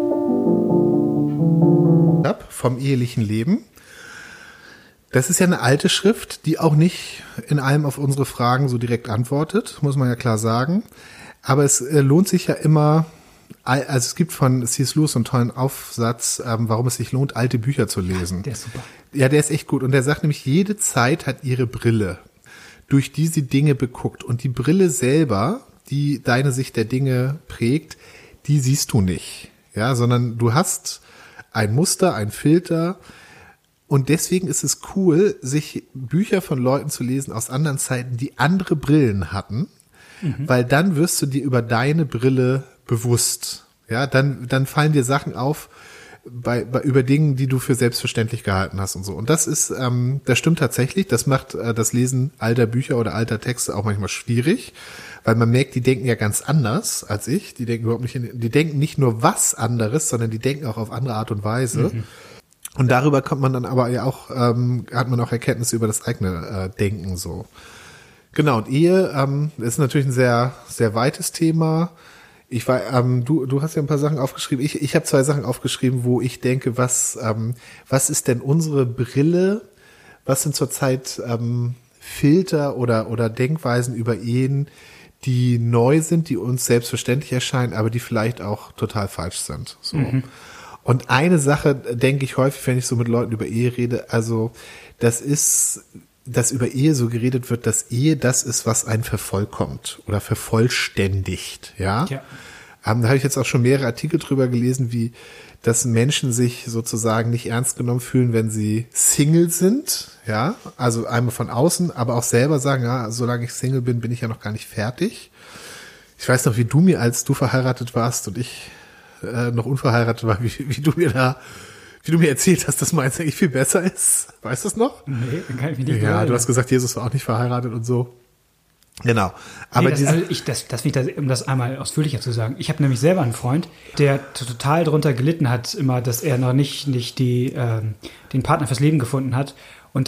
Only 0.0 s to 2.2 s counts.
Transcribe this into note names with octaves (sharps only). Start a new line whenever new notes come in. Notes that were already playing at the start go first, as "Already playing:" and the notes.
Already playing: D4 F4
D4 F4
G3 B3
F3 A3
D3 F3
D3
D3
E3
D3 F3
E3
D3